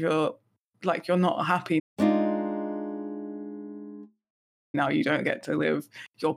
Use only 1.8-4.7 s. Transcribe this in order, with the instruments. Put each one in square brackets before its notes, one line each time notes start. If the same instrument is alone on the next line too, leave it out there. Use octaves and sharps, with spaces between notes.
[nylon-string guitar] G#3 D4 D#4 F4